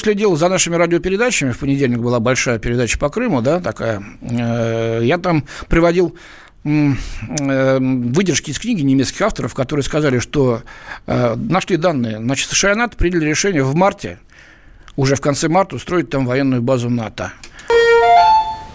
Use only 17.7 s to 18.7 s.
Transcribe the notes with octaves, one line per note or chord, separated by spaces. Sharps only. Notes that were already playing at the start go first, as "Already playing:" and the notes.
Already playing: A#4
F5
A5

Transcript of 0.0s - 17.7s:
следил за нашими радиопередачами, в понедельник была большая передача по Крыму, да, такая. Э, я там приводил э, выдержки из книги немецких авторов, которые сказали, что э, нашли данные. Значит, США и НАТО приняли решение в марте, уже в конце марта, устроить там военную базу НАТО